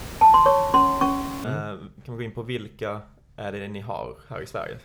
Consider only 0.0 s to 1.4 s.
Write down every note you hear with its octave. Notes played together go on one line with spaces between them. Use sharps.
A5
C6
C#5 C#6
C#4 C6
C#4 C#6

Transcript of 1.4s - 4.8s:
Ehm, Kan vi gå in på vilka är det ni har här i Sverige?